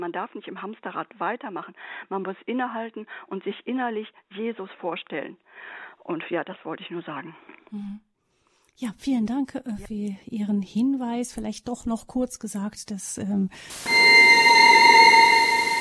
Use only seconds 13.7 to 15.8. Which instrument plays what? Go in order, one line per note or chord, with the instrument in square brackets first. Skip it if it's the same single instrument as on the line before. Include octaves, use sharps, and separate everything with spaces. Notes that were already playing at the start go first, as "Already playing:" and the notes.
[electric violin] A#5 C7